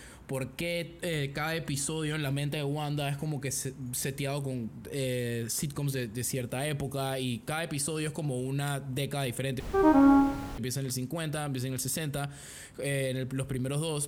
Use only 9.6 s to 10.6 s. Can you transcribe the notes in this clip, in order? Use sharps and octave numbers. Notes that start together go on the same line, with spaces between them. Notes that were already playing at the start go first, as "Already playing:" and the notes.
G4
D#4
C#4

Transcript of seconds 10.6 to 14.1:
Empieza en el 50, empieza en el 60, eh, en los primeros dos.